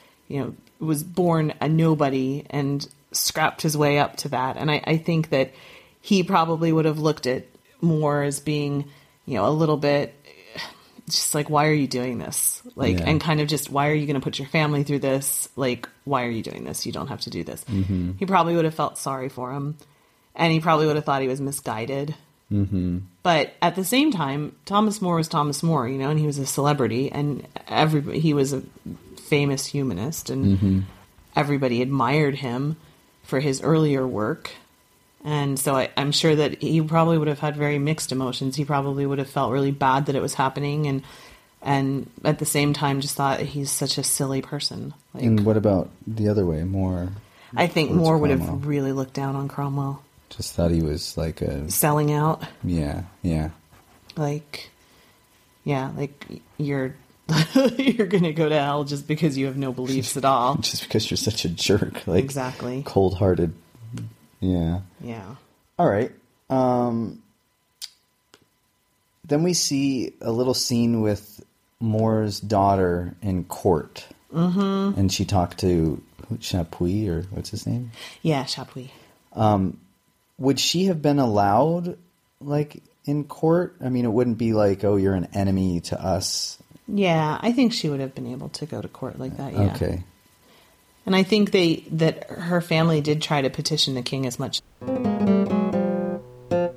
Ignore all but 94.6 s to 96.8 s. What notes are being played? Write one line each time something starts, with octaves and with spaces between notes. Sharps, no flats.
B2
C4
B3
G#3 A#3
G#3
G3 A3
G3
F#3 G#3
F3 G3
F3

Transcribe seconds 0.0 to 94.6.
you know, was born a nobody and scrapped his way up to that. And I, I think that he probably would have looked at More as being, you know, a little bit just like, why are you doing this? Like, Yeah. and kind of just, why are you going to put your family through this? Like, why are you doing this? You don't have to do this. He probably would have felt sorry for him. And he probably would have thought he was misguided. Mm-hmm. But at the same time, Thomas More was Thomas More, you know, and he was a celebrity, and everybody, he was a famous humanist, and mm-hmm. everybody admired him for his earlier work. And so I, I'm sure that he probably would have had very mixed emotions. He probably would have felt really bad that it was happening, and and at the same time just thought he's such a silly person. Like, And what about the other way? More I think More would Cromwell? have really looked down on Cromwell just thought he was like a selling out. yeah, yeah. Like, yeah, like you're you're gonna go to hell just because you have no beliefs at all. Just because you're such a jerk, like Exactly. cold-hearted. Yeah. Yeah. All right. Um, then we see a little scene with More's daughter in court, mm-hmm. and she talked to Chapuis or what's his name. Yeah, Chapuis. Would she have been allowed, like in court? I mean, it wouldn't be like, oh, you're an enemy to us. Yeah, I think she would have been able to go to court like that. Yeah. Okay. And I think they that her family did try to petition the king as much